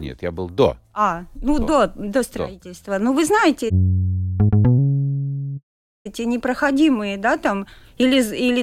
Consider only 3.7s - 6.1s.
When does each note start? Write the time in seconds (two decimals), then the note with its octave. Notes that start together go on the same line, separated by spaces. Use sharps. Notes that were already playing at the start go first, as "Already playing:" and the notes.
Already playing: F#2
4.40 G#2
4.53 G#2
4.65 B2
4.78 C#3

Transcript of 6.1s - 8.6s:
эти непроходимые, да, там, или, или